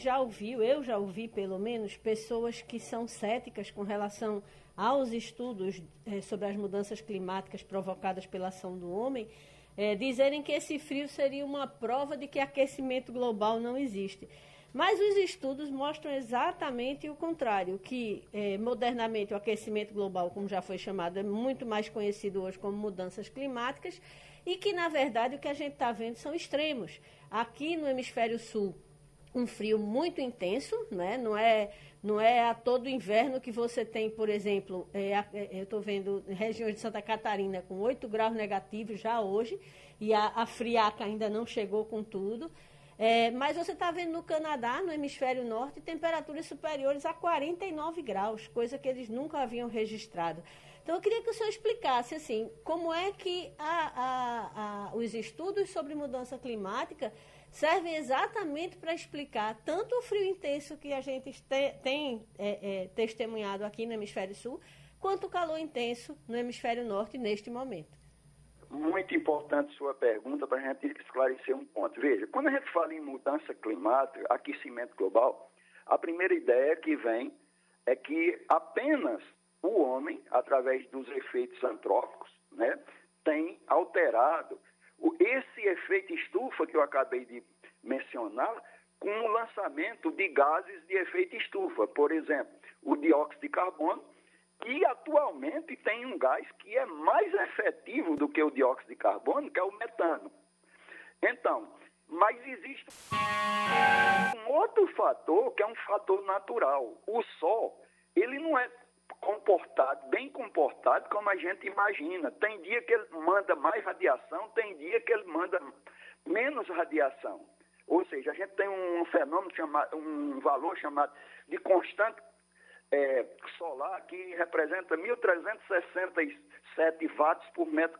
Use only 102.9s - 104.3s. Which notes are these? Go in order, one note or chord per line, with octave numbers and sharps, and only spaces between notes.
G#3 C#6
F#3 G3 A#3 G5 G#5